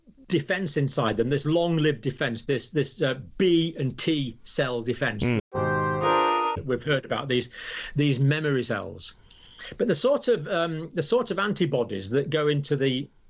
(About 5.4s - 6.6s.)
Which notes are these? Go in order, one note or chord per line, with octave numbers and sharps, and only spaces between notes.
G#1 G#2 B2 G4 C5
D4 F4 G#4 A#4 B4 D#6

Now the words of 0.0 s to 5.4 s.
defense inside them this long-lived defense this this uh, b and t cell defense mm.